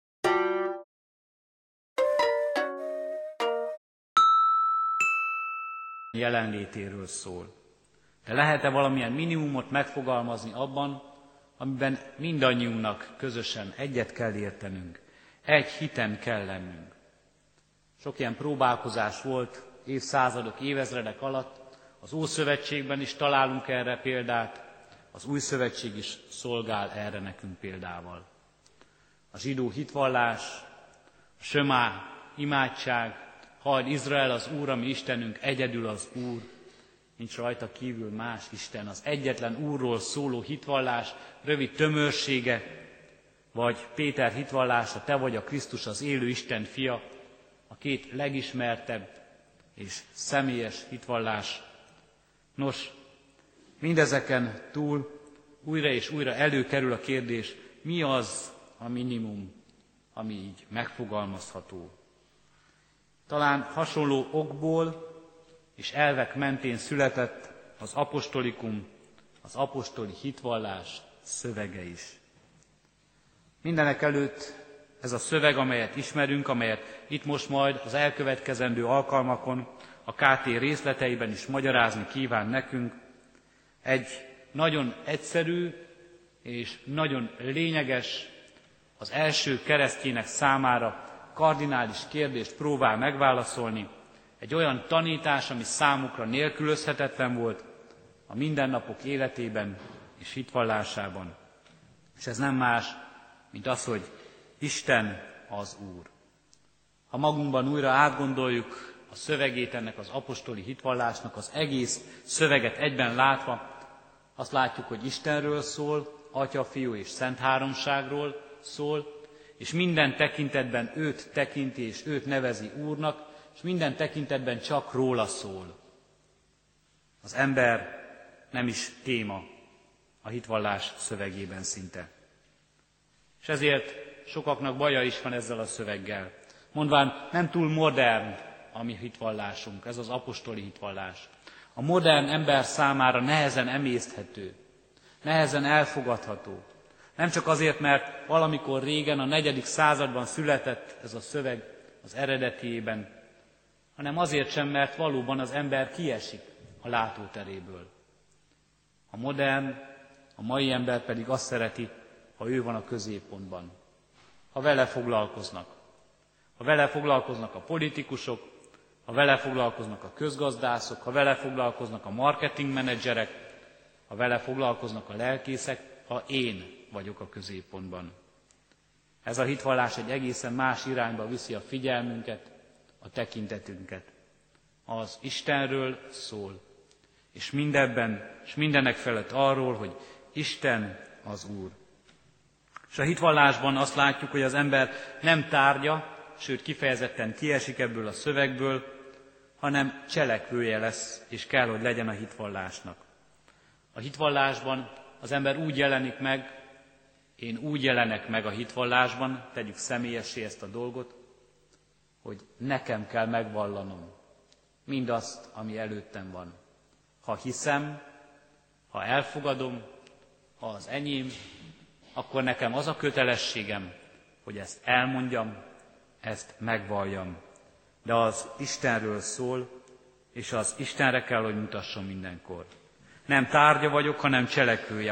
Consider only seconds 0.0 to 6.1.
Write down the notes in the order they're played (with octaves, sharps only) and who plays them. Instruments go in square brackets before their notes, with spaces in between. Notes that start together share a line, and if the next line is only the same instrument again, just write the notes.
[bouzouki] G3 [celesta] F4 [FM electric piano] F#4 [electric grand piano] G5 A5
[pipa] C5 [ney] D5
[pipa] A#4 B5
C#4 F#4
[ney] D#5
[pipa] A#3 A#4 [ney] D#5
[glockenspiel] E6
E7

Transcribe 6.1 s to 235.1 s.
jelenlétéről szól. De lehet-e valamilyen minimumot megfogalmazni abban, amiben mindannyiunknak közösen egyet kell értenünk, egy hiten kell lennünk. Sok ilyen próbálkozás volt évszázadok, évezredek alatt, az Ószövetségben is találunk erre példát, az új szövetség is szolgál erre nekünk példával. A zsidó hitvallás, a sömá imádság, hagyd Izrael az Úr, ami Istenünk, egyedül az Úr, nincs rajta kívül más Isten, az egyetlen Úrról szóló hitvallás, rövid tömörsége, vagy Péter hitvallása, te vagy a Krisztus, az élő Isten fia, a két legismertebb és személyes hitvallás. Nos, mindezeken túl újra és újra előkerül a kérdés, mi az a minimum, ami így megfogalmazható. Talán hasonló okból és elvek mentén született az apostolikum, az apostoli hitvallás szövege is. Mindenek előtt ez a szöveg, amelyet ismerünk, amelyet itt most majd az elkövetkezendő alkalmakon a KT részleteiben is magyarázni kíván nekünk, egy nagyon egyszerű és nagyon lényeges, az első keresztjének számára kardinális kérdést próbál megválaszolni, egy olyan tanítás, ami számukra nélkülözhetetlen volt a mindennapok életében és hitvallásában. És ez nem más, mint az, hogy Isten az Úr. Ha magunkban újra átgondoljuk a szövegét ennek az apostoli hitvallásnak, az egész szöveget egyben látva, azt látjuk, hogy Istenről szól, Atya, Fiú és Szent Háromságról szól, és minden tekintetben őt tekinti és őt nevezi Úrnak, és minden tekintetben csak róla szól. Az ember nem is téma a hitvallás szövegében szinte. És ezért sokaknak baja is van ezzel a szöveggel. Mondván nem túl modern a mi hitvallásunk, ez az apostoli hitvallás. A modern ember számára nehezen emészthető, nehezen elfogadható. Nem csak azért, mert valamikor régen, a negyedik században született ez a szöveg az eredetiében, hanem azért sem, mert valóban az ember kiesik a látóteréből. A modern, a mai ember pedig azt szereti, ha ő van a középpontban, ha vele foglalkoznak. Ha vele foglalkoznak a politikusok, ha vele foglalkoznak a közgazdászok, ha vele foglalkoznak a marketingmenedzserek, ha vele foglalkoznak a lelkészek, ha én vagyok a középpontban. Ez a hitvallás egy egészen más irányba viszi a figyelmünket, a tekintetünket. Az Istenről szól, és mindebben, és mindenek felett arról, hogy Isten az Úr. És a hitvallásban azt látjuk, hogy az ember nem tárgya, sőt kifejezetten kiesik ebből a szövegből, hanem cselekvője lesz, és kell, hogy legyen a hitvallásnak. A hitvallásban az ember úgy jelenik meg, én úgy jelenek meg a hitvallásban, tegyük személyessé ezt a dolgot, hogy nekem kell megvallanom mindazt, ami előttem van. Ha hiszem, ha elfogadom, ha az enyém, akkor nekem az a kötelességem, hogy ezt elmondjam, ezt megvalljam. De az Istenről szól, és az Istenre kell, hogy mutasson mindenkor. Nem tárgya vagyok, hanem cselekvője